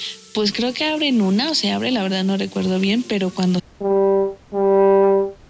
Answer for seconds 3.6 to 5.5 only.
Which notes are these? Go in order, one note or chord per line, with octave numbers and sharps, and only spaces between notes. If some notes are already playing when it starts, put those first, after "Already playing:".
G3
G3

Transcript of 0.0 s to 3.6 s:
pues creo que abren una o se abre, la verdad no recuerdo bien, pero cuando